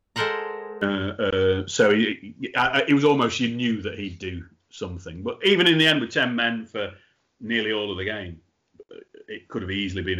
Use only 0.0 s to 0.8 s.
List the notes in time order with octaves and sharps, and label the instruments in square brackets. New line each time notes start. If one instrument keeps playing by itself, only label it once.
[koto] G#3 A4 A#4 C5 F#5 A#5